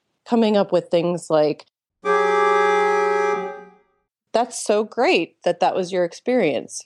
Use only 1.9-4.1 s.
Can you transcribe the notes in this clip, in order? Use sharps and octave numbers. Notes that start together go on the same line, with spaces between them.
F#3 G4 G#4 D6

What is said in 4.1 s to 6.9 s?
that's so great that that was your experience.